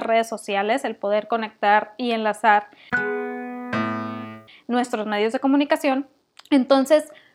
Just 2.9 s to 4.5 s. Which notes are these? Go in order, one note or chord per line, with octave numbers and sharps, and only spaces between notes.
G#3 B3 C6 F#6
A2